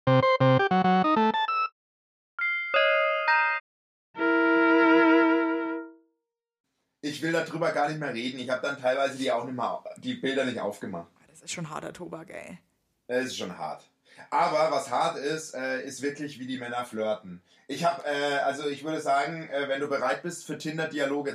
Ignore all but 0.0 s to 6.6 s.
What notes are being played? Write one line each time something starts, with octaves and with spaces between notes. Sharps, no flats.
C3
C5
C3
G4
F#3
F#3
D#4
A3
A5
E6
F6 C7
C#5 D#5 D#6 D#7
A#5 G6 A#6 E7
E4 A#4